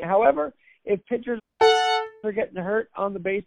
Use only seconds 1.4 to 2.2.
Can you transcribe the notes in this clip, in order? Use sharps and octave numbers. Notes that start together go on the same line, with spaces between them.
A4 F#5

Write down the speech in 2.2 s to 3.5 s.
are getting hurt on the base